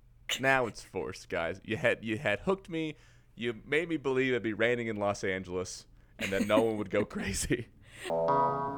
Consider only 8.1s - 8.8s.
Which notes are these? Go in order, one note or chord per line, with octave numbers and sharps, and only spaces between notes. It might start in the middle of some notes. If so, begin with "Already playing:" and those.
Already playing: E2
C#3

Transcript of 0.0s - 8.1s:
now it's forced, guys. You had you had hooked me. You made me believe it'd be raining in Los Angeles and that no one would go crazy.